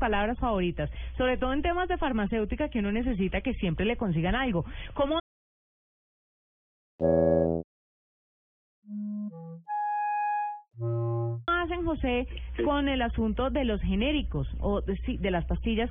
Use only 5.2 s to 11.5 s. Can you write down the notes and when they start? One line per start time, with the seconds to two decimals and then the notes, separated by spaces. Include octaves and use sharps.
7.01 E2 C#5
8.85 G#3
9.29 E3
9.68 G#5
10.76 A#2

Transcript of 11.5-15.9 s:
hacen, José, Sí. con el asunto de los genéricos o de, sí, de las pastillas